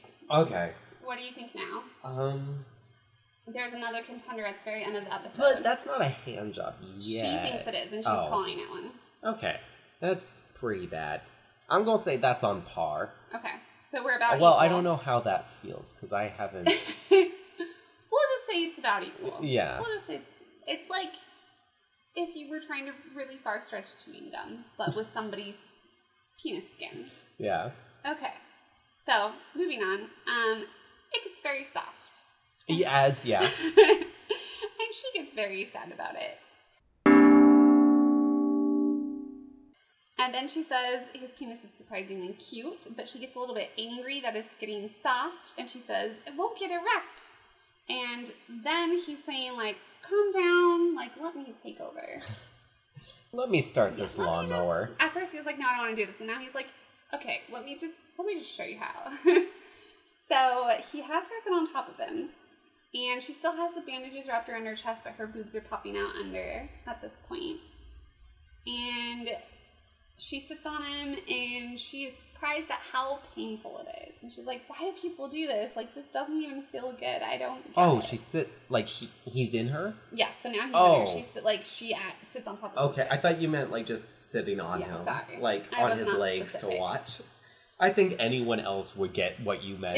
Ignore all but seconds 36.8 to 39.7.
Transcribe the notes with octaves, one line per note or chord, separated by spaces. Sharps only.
A#3 C4 D4 G4